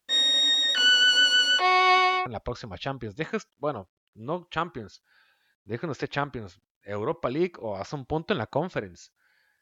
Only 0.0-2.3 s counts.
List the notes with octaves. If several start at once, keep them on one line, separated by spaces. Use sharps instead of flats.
A#6
F#6
F#4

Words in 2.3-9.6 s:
en la próxima Champions. Dejes, bueno, no Champions, dejen usted Champions, Europa League o hasta un punto en la Conference.